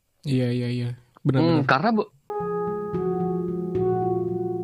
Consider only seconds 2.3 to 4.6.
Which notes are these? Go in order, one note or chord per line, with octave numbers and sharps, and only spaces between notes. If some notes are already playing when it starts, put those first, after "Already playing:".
Already playing: G#4
F3
G#3
F3 F#4
F3
G#3
A#2 F#4
F4
F#3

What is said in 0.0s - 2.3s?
iya iya iya benar Hmm, benar karena be-